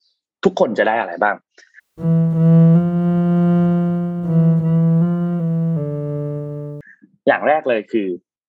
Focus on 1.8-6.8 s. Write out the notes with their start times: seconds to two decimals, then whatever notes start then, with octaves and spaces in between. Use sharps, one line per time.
1.99 E3
2.37 E3
2.75 F3
4.26 E3
4.63 E3
5.01 F3
5.40 E3
5.77 D3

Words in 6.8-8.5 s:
อย่างแรกเลยคือ